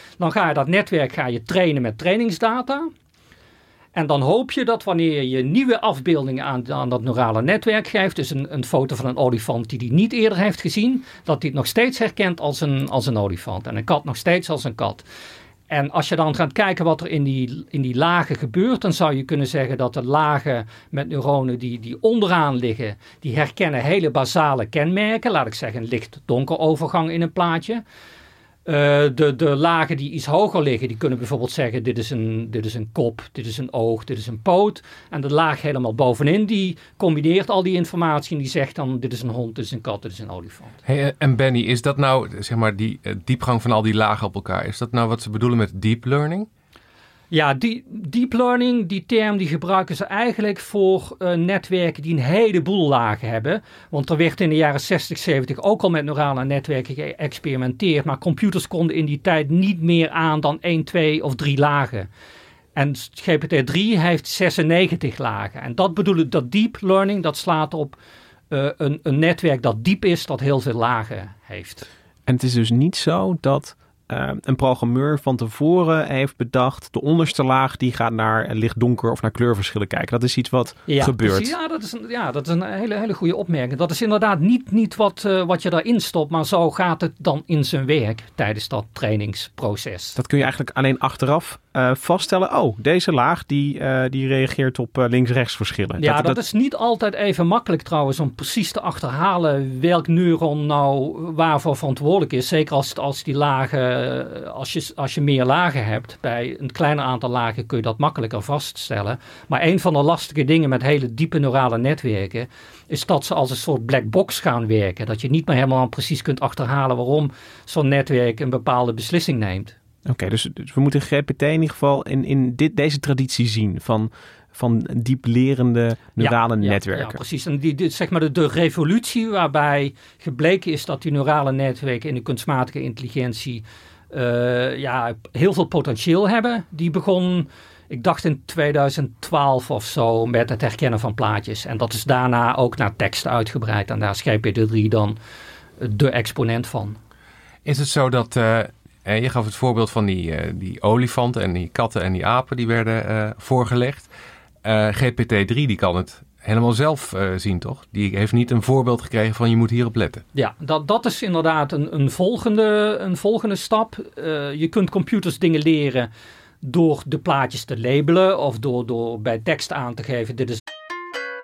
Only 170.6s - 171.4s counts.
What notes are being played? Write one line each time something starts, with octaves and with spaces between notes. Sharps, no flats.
D#5
F4
C#4 B4 F5 G6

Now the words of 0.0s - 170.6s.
Dan ga je dat netwerk ga je trainen met trainingsdata. En dan hoop je dat wanneer je nieuwe afbeeldingen aan, aan dat neurale netwerk geeft, dus een, een foto van een olifant die hij niet eerder heeft gezien, dat hij het nog steeds herkent als een, als een olifant en een kat nog steeds als een kat. En als je dan gaat kijken wat er in die, in die lagen gebeurt, dan zou je kunnen zeggen dat de lagen met neuronen die, die onderaan liggen, die herkennen hele basale kenmerken. Laat ik zeggen, licht-donker overgang in een plaatje. Eh, de, de lagen die iets hoger liggen, die kunnen bijvoorbeeld zeggen: dit is, een, dit is een kop, dit is een oog, dit is een poot. En de laag helemaal bovenin, die combineert al die informatie en die zegt dan: dit is een hond, dit is een kat, dit is een olifant. Hey, eh, en Benny, is dat nou, zeg maar, die eh, diepgang van al die lagen op elkaar, is dat nou wat ze bedoelen met deep learning? Ja, die, deep learning, die term, die gebruiken ze eigenlijk voor eh, netwerken die een heleboel lagen hebben. Want er werd in de jaren 60, 70 ook al met neurale netwerken geëxperimenteerd. Maar computers konden in die tijd niet meer aan dan 1, 2 of 3 lagen. En GPT-3 heeft 96 lagen. En dat bedoel ik, dat deep learning, dat slaat op eh, een, een netwerk dat diep is, dat heel veel lagen heeft. En het is dus niet zo dat eh, een programmeur van tevoren heeft bedacht... de onderste laag die gaat naar licht-donker of naar kleurverschillen kijken. Dat is iets wat gebeurt. Ja, dat is een, ja, dat is een hele, hele goede opmerking. Dat is inderdaad niet, niet wat, eh, wat je daarin stopt, maar zo gaat het dan in zijn werk tijdens dat trainingsproces. Dat kun je eigenlijk alleen achteraf eh, vaststellen. Oh, deze laag die, eh, die reageert op links-rechts verschillen. Ja, dat, is niet altijd even makkelijk trouwens om precies te achterhalen welk neuron nou waarvoor verantwoordelijk is. Zeker als, als die lagen, eh, als je, als je meer lagen hebt. Bij een kleiner aantal lagen kun je dat makkelijker vaststellen. Maar een van de lastige dingen met hele diepe neurale netwerken is dat ze als een soort black box gaan werken. Dat je niet meer helemaal precies kunt achterhalen waarom zo'n netwerk een bepaalde beslissing neemt. Oké, dus, dus we moeten GPT in ieder geval in, in dit, deze traditie zien van, van diep lerende neurale Ja, ja, netwerken. Ja, precies. En die, die, zeg maar de, de revolutie waarbij gebleken is dat die neurale netwerken in de kunstmatige intelligentie eh, ja, heel veel potentieel hebben. Die begon, ik dacht in 2012 of zo, met het herkennen van plaatjes. En dat is daarna ook naar tekst uitgebreid. En daar is GPT-3 dan de exponent van. Is het zo dat, eh, je gaf het voorbeeld van die, eh, die olifanten en die katten en die apen die werden voorgelegd. Eh, GPT-3 die kan het helemaal zelf eh, zien, toch? Die heeft niet een voorbeeld gekregen van je moet hierop letten. Ja, dat, dat is inderdaad een, een, volgende, een volgende stap. Eh, je kunt computers dingen leren door de plaatjes te labelen of door, door bij tekst aan te geven: dit is